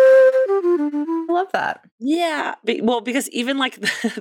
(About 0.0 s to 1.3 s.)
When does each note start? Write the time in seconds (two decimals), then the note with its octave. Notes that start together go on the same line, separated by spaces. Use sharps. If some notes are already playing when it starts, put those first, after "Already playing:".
Already playing: C5
0.33 C5
0.47 G4
0.62 F4
0.78 D4
0.92 D4
1.06 E4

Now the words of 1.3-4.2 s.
love that. Yeah. Be- well, because even like the,